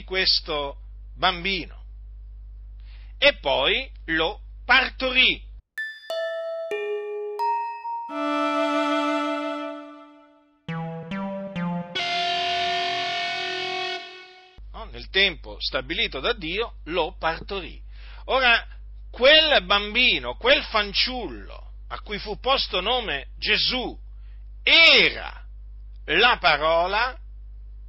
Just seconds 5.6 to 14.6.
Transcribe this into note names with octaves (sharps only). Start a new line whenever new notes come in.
A6
E5
G#4
A#5
D4 E5
E3
G3
F3
F#4 F5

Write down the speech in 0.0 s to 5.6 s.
questo bambino e poi lo partorì,